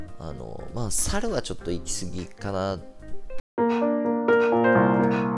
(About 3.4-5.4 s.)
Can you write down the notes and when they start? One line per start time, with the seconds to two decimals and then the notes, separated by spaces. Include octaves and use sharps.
3.58 A#3
3.81 D4
4.05 A#3
4.28 A#3 A#4
4.52 A#2
4.64 C5
4.75 C2
4.99 A#3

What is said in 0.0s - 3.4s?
あのまあ猿はちょっと行き過ぎかなって